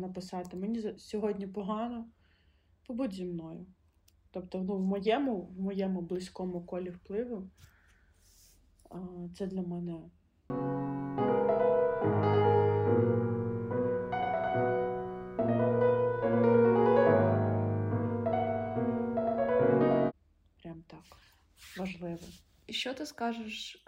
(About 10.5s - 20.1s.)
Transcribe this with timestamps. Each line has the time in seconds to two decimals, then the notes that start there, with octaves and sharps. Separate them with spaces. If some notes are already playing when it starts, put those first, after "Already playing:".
Already playing: C#3 F#3 B3 F#4
11.17 B2 G#3 B3 G#4
11.28 A#4
11.49 E5
11.59 B4
12.01 G#2 D#3 G#3 G#4
12.12 A#4
12.23 G#4
12.33 G#4
12.44 A#4
12.86 A#2 F#3 B3 A#4
13.71 B2 F#3 B3 B4
14.12 F#5
14.22 F#5
14.33 E5
14.44 F#5
14.54 B2 F#3 B3
15.38 A#2 A#3 E5
15.48 D#5
15.59 B4
15.70 A#4
15.81 B4
16.22 A#2 A#3 C#5
16.33 B4
16.44 A#4
16.54 A#4
16.64 F#4
16.75 G#4
16.86 B4
16.96 C#5
17.06 G#2 D#3 F#3 A#3 E5
17.91 B2 A#3
18.26 E5
18.33 F#5
18.75 B2 A#3
19.17 E5
19.27 E5
19.38 C#5
19.49 B4
19.59 C#3 F#3 A#3 A#4
19.70 F#4
19.81 D#4
19.91 E4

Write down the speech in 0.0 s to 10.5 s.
написати. Мені сьогодні погано, побудь зі мною. Тобто, ну, в моєму, в моєму близькому колі впливу це для мене